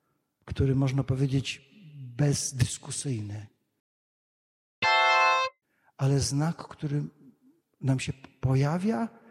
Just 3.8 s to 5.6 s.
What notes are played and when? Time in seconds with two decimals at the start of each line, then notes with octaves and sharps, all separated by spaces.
4.84 F#4 B4 C5 E5 A5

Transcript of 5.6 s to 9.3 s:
ale znak, który nam się pojawia